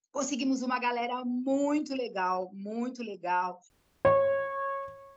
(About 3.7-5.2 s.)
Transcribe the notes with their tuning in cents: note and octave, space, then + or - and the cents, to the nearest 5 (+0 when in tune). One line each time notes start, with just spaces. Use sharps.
C#5 -20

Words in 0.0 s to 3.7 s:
conseguimos uma galera muito legal, muito legal.